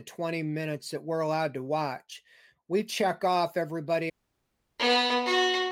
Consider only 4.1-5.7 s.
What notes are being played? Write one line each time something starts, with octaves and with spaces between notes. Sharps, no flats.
B3
F#4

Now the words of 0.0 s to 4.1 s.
20 minutes that we're allowed to watch. We check off everybody